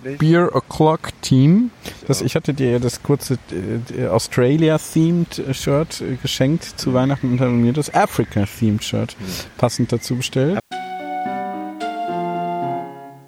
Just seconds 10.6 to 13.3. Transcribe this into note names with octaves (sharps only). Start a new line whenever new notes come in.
F#3 F#5
D4
G3
D#4
A3 F5
F3
F3
C#3